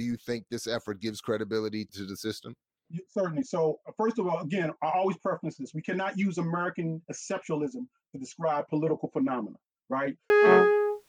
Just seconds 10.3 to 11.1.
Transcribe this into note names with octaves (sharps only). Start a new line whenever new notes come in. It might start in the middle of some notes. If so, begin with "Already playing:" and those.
Already playing: G#4
F#2 C#3 F#3 A3